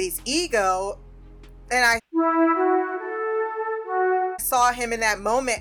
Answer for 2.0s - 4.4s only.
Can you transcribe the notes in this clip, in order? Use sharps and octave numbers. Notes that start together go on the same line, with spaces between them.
E4
F#4
A4
F#4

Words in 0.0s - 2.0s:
his ego and I